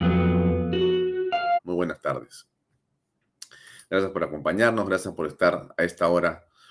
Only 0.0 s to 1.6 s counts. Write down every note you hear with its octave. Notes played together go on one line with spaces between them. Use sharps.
F2 F#3 B3
F#4
F5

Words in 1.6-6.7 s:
Muy buenas tardes. Gracias por acompañarnos, gracias por estar a esta hora